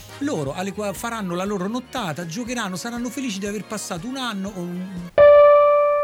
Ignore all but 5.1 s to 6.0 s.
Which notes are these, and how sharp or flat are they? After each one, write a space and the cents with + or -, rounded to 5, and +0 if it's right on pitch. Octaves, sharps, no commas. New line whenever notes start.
D5 -10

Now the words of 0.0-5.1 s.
loro faranno la loro nottata, giocheranno, saranno felici di aver passato un anno o un,